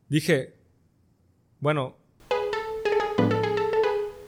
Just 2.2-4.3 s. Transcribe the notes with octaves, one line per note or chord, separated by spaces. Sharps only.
G#4 B4
A4
G#4
A4
G#4
A2 F3 G#3 B3 D4 B4
A4
G#4
A4
A4
G#4 B4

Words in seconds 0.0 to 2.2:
Dije, bueno,